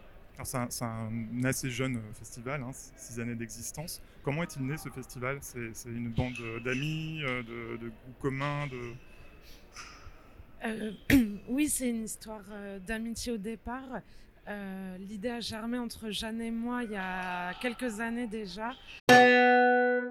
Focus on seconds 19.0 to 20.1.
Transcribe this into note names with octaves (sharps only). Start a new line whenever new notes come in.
B3